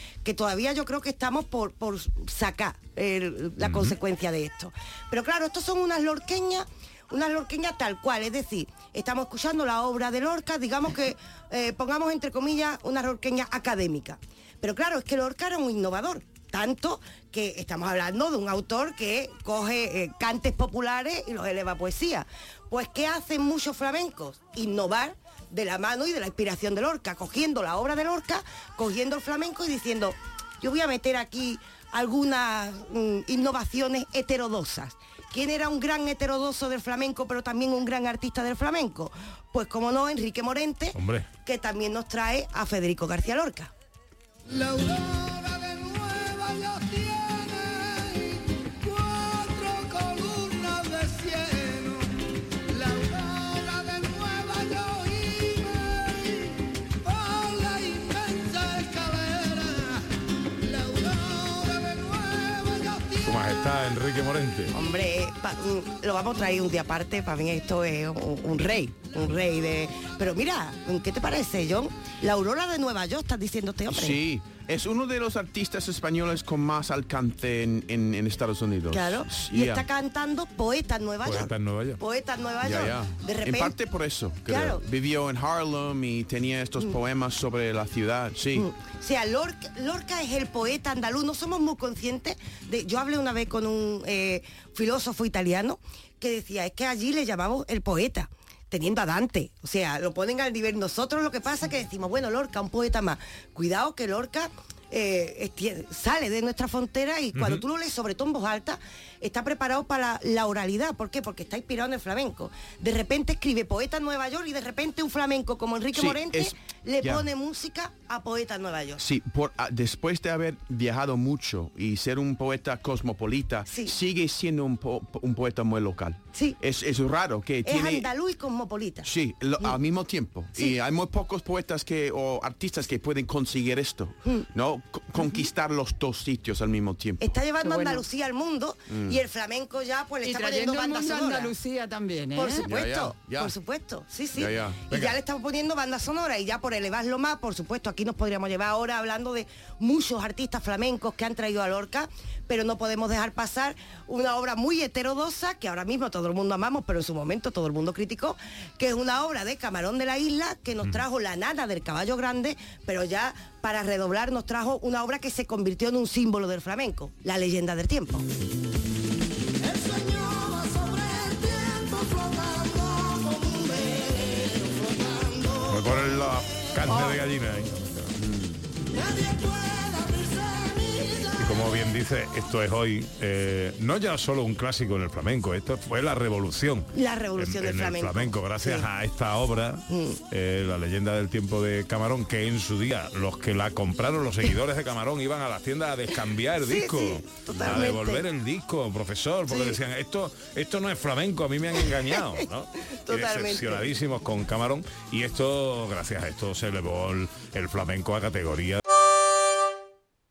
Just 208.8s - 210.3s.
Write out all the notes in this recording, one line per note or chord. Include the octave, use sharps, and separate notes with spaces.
G4 D5